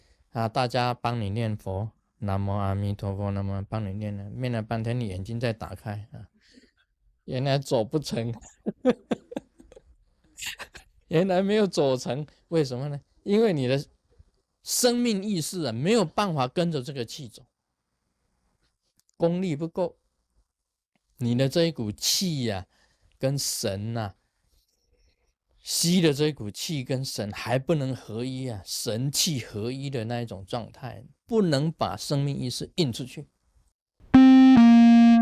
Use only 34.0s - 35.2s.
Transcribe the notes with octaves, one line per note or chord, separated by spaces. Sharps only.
C4
A#3